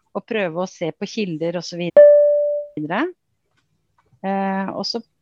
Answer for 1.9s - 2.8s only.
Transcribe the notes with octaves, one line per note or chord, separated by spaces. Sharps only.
D5